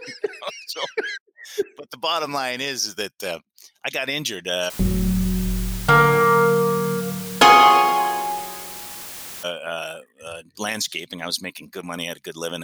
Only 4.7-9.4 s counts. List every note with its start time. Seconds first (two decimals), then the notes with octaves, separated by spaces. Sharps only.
4.79 F1 A2 F#3
5.88 D3 A#3
7.41 F#3 F4 G#4 G#5 C6 C#6